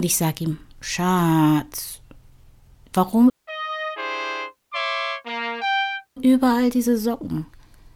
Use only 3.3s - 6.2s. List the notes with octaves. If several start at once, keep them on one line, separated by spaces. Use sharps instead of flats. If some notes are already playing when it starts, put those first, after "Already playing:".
D#5
D4 E4 G4 G#4 C5
C#5 E5 C6 D6
A#3
G5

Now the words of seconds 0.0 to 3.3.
ich sage ihm, Schatz, warum